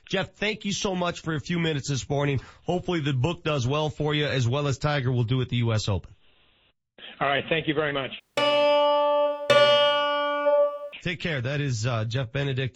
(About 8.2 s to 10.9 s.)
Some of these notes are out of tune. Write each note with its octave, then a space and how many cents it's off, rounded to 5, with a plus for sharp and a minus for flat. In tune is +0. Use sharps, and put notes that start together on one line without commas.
D4 -10
D4 -20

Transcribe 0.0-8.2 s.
Jeff, thank you so much for a few minutes this morning. Hopefully, the book does well for you, as well as Tiger will do at the U.S. Open. All right. Thank you very much.